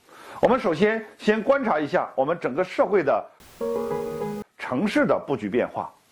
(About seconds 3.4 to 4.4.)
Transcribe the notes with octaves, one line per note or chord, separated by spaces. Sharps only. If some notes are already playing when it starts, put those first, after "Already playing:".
A#3 A#4 C#5
A#3 G#4 B4
D#3 G#4 B4
D#3
G#3 G#4 B4